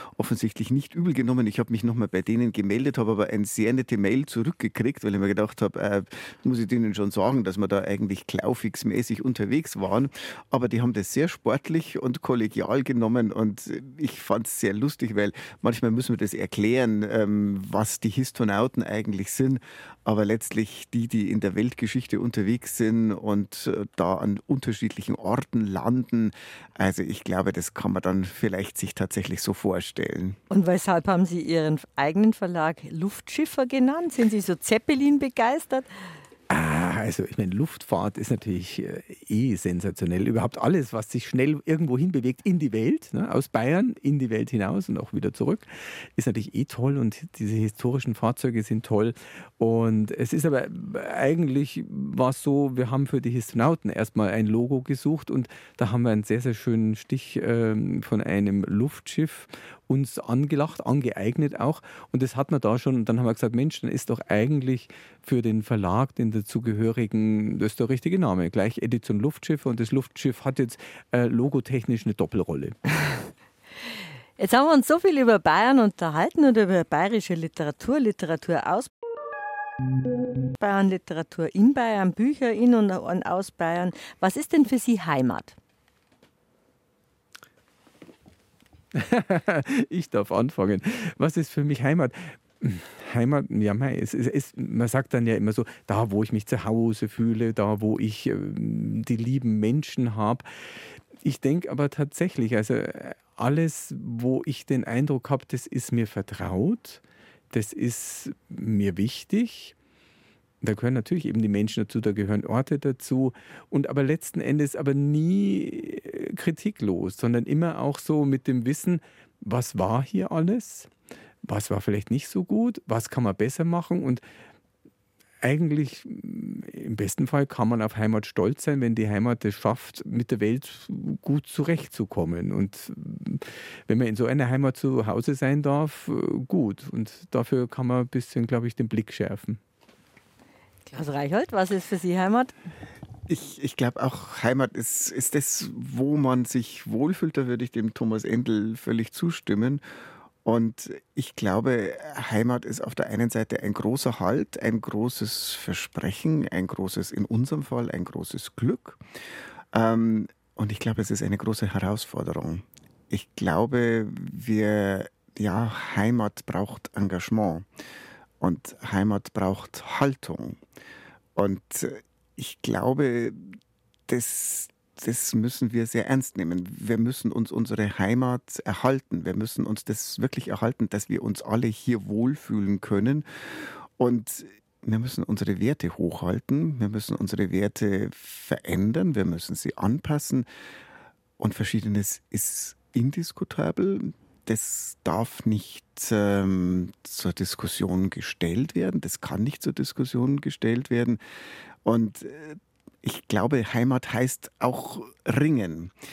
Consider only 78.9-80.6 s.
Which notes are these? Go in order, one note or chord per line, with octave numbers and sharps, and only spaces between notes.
A#4
D5
G#5
C3
B3
C3